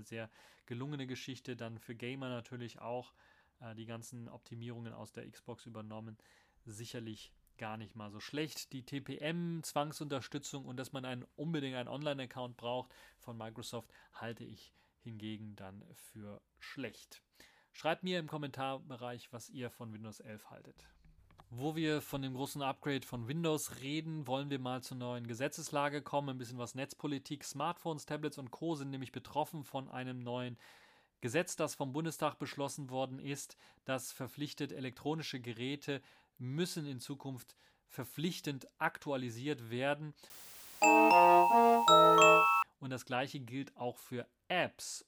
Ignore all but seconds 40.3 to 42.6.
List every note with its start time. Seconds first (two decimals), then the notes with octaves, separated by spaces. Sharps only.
40.82 A3 D#4 G#5 E7
41.11 F3 A#5
41.50 A#3
41.88 E3 A4 D#5 E6
42.18 C#6 E7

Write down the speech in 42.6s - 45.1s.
und das gleiche gilt auch für Apps.